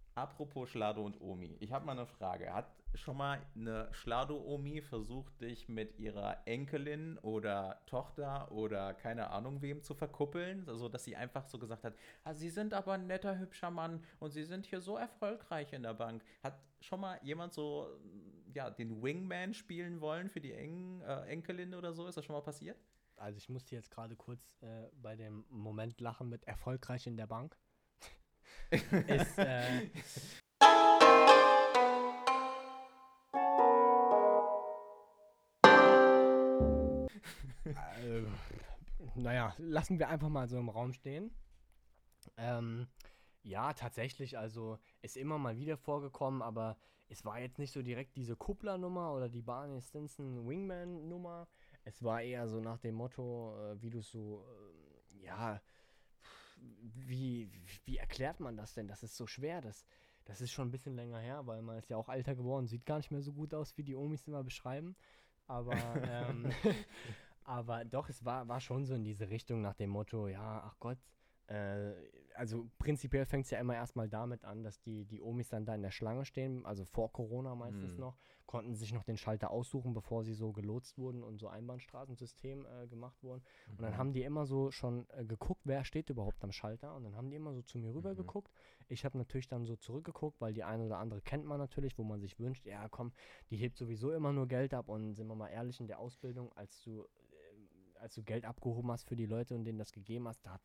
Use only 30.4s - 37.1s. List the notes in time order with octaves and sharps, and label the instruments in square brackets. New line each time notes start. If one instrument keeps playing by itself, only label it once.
[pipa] E4 G#4 A4 G#5
D#3 C4 F4
G#4 C5 D5
B3
C4
[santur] C#4 F#5 A5
B3 A#4 B4
G#3
[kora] C4 G4 D5 [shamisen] D4
[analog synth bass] D2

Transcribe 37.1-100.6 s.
äh, naja, lassen wir einfach mal so im Raum stehen. Ähm, ja, tatsächlich, also ist immer mal wieder vorgekommen, aber es war jetzt nicht so direkt diese Kuppler-Nummer oder die Barney Stinson Wingman-Nummer. Es war eher so nach dem Motto, äh, wie du so, äh, ja, wie, wie erklärt man das denn? Das ist so schwer. Das, das ist schon ein bisschen länger her, weil man ist ja auch älter geworden, sieht gar nicht mehr so gut aus, wie die Omis immer beschreiben. Aber, ähm, aber doch, es war, war schon so in diese Richtung nach dem Motto, ja, ach Gott, also prinzipiell fängt es ja immer erstmal damit an, dass die, die Omis dann da in der Schlange stehen, also vor Corona meistens mhm. noch, konnten sich noch den Schalter aussuchen, bevor sie so gelotst wurden und so Einbahnstraßensystem äh, gemacht wurden. Mhm. Und dann mhm. haben die immer so schon äh, geguckt, wer steht überhaupt am Schalter. Und dann haben die immer so zu mir rüber mhm. geguckt. Ich habe natürlich dann so zurückgeguckt, weil die eine oder andere kennt man natürlich, wo man sich wünscht, ja komm, die hebt sowieso immer nur Geld ab. Und sind wir mal ehrlich, in der Ausbildung, als du als du Geld abgehoben hast für die Leute und denen das gegeben hast, da hat